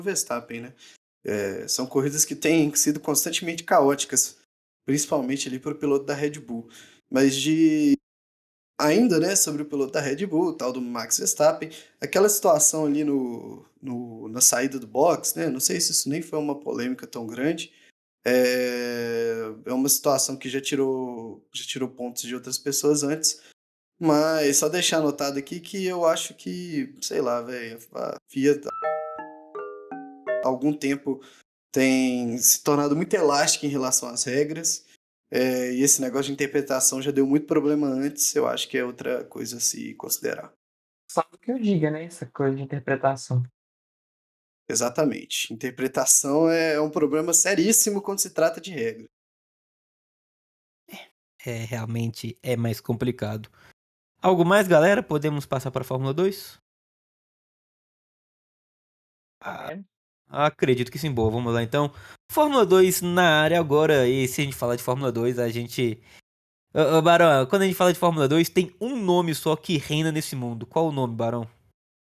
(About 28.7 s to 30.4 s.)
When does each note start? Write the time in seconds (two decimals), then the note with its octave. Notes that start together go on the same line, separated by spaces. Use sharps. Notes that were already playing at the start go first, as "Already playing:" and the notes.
Already playing: E6
28.82 A#4 D#5 G5
29.18 D#4
29.55 G#4 B4
29.91 C#4
30.27 G4 B4 D#5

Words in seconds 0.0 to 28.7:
o Verstappen, né? É, são corridas que têm sido constantemente caóticas, principalmente ali para o piloto da Red Bull. Mas de ainda, né, sobre o piloto da Red Bull, tal do Max Verstappen, aquela situação ali no, no, na saída do box, né, não sei se isso nem foi uma polêmica tão grande, é, é uma situação que já tirou, já tirou pontos de outras pessoas antes, mas só deixar anotado aqui que eu acho que, sei lá, velho, a FIA há